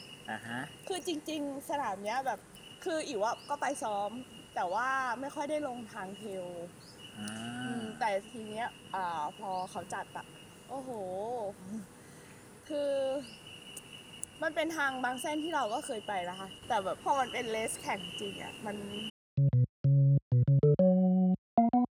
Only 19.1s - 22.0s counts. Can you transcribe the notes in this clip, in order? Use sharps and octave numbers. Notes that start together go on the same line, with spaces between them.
C#3
B2
C#3
B2
C#3
D3
F#3
A#3
B3